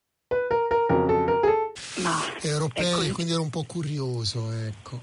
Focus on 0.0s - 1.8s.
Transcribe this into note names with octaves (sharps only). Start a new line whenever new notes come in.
B4
A#4
A#4
F2 C#3 F#3 A#4
A4
A#4
G#4
A4